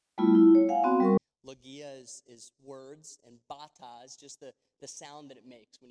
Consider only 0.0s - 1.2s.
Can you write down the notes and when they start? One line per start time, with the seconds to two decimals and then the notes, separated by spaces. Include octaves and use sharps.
0.18 G3 A3 B3 E4 F4
0.35 E4
0.55 C#5
0.69 F5 F#5 G#5
0.84 B3 C4 F#4
1.00 G3 A#4 C#6